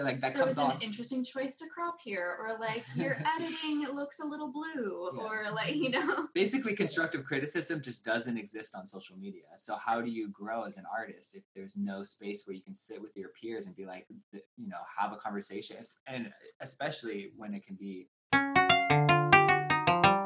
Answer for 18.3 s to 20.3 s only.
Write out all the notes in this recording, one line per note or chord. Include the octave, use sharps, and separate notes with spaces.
C#4
F#4
F5
D3
F4
G4
F#4
D#4
F3
G3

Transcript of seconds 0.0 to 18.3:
Like that there comes was off. an interesting choice to crop here, or like your editing looks a little blue, yeah. or like you know. Basically, constructive criticism just doesn't exist on social media. So how do you grow as an artist if there's no space where you can sit with your peers and be like, you know, have a conversation, and especially when it can be